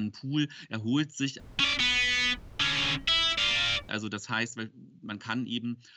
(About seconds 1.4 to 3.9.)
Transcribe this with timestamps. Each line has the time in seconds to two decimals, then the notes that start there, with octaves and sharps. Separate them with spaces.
1.60 C#4 D5
1.79 B3
2.60 D3 C#4
3.08 E4
3.38 D5 F5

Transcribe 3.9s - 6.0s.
Also das heißt, man kann eben